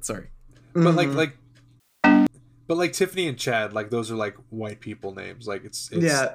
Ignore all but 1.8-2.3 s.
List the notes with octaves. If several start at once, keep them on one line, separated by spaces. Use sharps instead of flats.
G3 B3 D4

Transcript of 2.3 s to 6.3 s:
but like Tiffany and Chad, like those are like white people names. Like it's, it's Yeah.